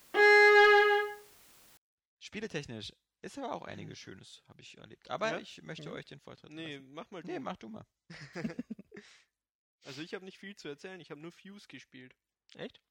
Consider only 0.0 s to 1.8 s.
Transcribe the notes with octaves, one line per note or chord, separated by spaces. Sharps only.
G#4